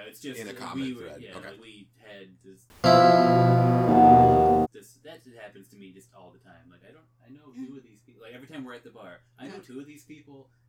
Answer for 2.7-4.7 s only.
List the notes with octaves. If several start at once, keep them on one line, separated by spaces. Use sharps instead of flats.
B2 F3 E4
D#2 F#5 A5